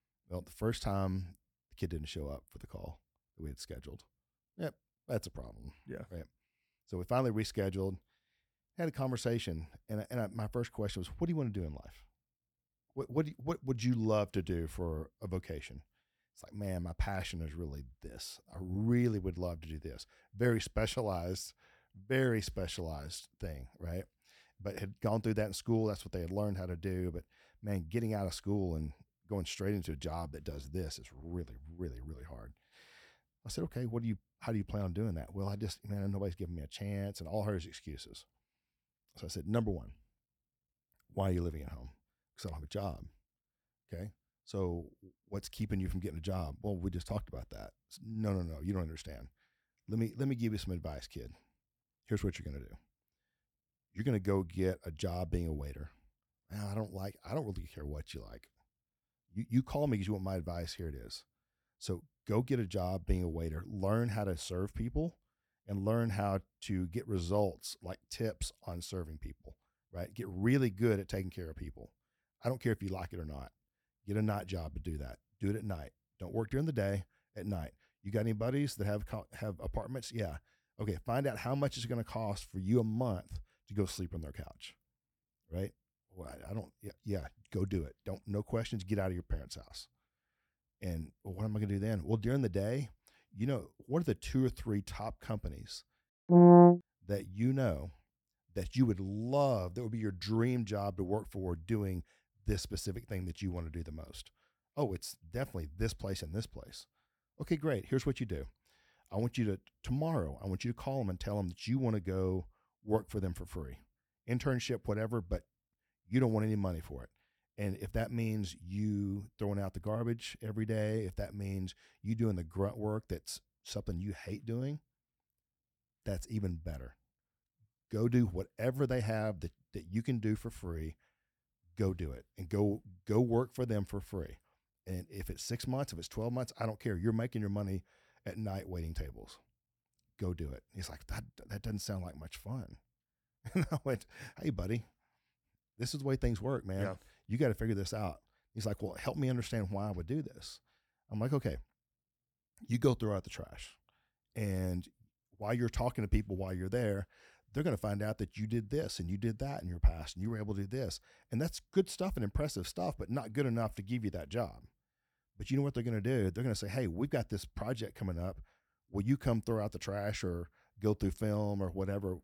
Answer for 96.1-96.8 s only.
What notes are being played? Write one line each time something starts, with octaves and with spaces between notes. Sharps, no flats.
F3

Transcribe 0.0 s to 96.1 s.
Well, the first time the kid didn't show up for the call that we had scheduled. Yep, that's a problem. Yeah. Right. So we finally rescheduled, had a conversation, and I- and I, my first question was, "What do you want to do in life? What what you, what would you love to do for a vocation?" It's like, man, my passion is really this. I really would love to do this. Very specialized, very specialized thing, right? But had gone through that in school. That's what they had learned how to do. But man, getting out of school and going straight into a job that does this is really, really, really hard. I said, okay, what do you, how do you plan on doing that? Well, I just, man, nobody's giving me a chance and all her excuses. So I said, number one, why are you living at home? Because I don't have a job. Okay. So what's keeping you from getting a job? Well, we just talked about that. No, no, no, you don't understand. Let me, let me give you some advice, kid. Here's what you're going to do. You're going to go get a job being a waiter. I don't like, I don't really care what you like. You, you call me because you want my advice. Here it is. So go get a job being a waiter, learn how to serve people and learn how to get results like tips on serving people, right? Get really good at taking care of people. I don't care if you like it or not. Get a night job to do that. Do it at night. Don't work during the day, at night. You got any buddies that have have apartments? Yeah. Okay, find out how much it's going to cost for you a month to go sleep on their couch. Right? Well, I- I don't yeah, yeah, go do it. Don't no questions, get out of your parents' house. And well, what am I going to do then? Well, during the day, you know, what are the two or three top companies